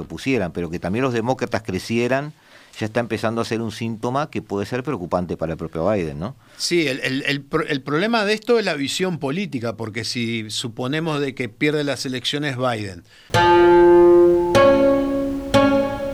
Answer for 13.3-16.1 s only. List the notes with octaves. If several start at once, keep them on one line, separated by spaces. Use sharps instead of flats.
F3
C#4
C#4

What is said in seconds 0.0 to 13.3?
opusieran, pero que también los demócratas crecieran ya está empezando a ser un síntoma que puede ser preocupante para el propio Biden, ¿no? Sí, el, problema de esto es la visión política, porque si suponemos de que pierde las elecciones Biden